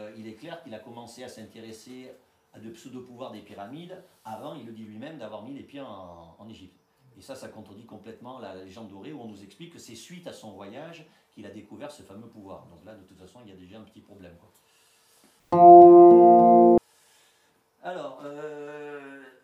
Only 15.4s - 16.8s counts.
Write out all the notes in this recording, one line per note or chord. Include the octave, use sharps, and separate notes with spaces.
F3
F3
A#3
F3